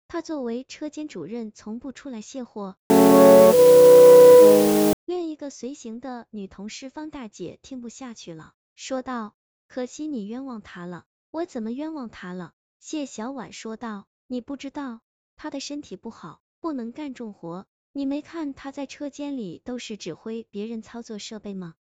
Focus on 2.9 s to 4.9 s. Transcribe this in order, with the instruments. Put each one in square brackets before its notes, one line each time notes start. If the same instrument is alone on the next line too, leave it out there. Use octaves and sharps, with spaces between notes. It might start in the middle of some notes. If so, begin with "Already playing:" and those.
Already playing: [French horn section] C#3 F#3 A3 C#4
C#5
F#2 D#3 F#3 B4
D#3 G#3 D#4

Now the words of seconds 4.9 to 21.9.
另一个随行的女同事方大姐听不下去了，说道：“可惜你冤枉他了。”我怎么冤枉他了？谢小婉说道：“你不知道，他的身体不好，不能干重活。你没看他在车间里都是指挥别人操作设备吗？